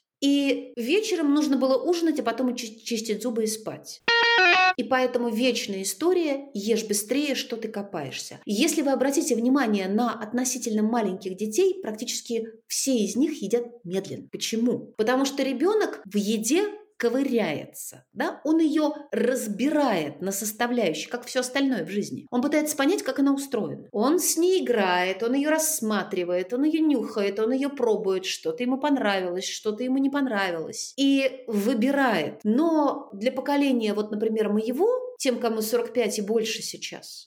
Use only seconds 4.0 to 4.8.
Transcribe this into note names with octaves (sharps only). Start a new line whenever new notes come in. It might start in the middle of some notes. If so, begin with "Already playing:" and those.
A#4
A#4
F#4
F4
F#4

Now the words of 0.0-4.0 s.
И вечером нужно было ужинать, а потом чистить зубы и спать.